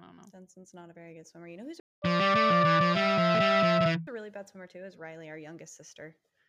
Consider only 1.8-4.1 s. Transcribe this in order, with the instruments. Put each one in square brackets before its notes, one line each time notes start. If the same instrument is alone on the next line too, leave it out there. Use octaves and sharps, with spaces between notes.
[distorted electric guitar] F3 [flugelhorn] D5
[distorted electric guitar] G3
A3
F3
E3
F3
[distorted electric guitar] G3 [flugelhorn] E5
[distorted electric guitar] F3
A3
G3
F3
F3
E3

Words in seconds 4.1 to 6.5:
a really bad swimmer too? Is Riley, our youngest sister.